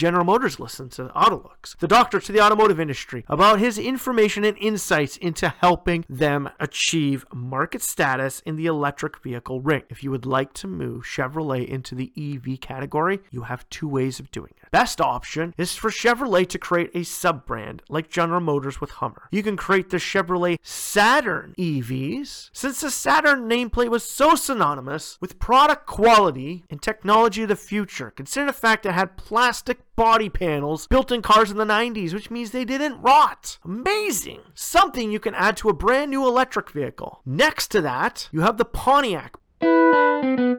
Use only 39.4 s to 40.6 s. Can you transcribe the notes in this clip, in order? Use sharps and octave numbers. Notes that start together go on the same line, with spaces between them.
E4 B4
D4
C4
B3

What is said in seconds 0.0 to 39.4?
General Motors listen to Autolux, the doctor to the automotive industry, about his information? And insights into helping them achieve market status in the electric vehicle ring. If you would like to move Chevrolet into the EV category, you have two ways of doing it. Best option is for Chevrolet to create a sub brand like General Motors with Hummer. You can create the Chevrolet Saturn EVs since the Saturn nameplate was so synonymous with product quality and technology of the future. Consider the fact it had plastic body panels built in cars in the 90s, which means they didn't rot. Amazing. Something you can add to a brand new electric vehicle. Next to that, you have the Pontiac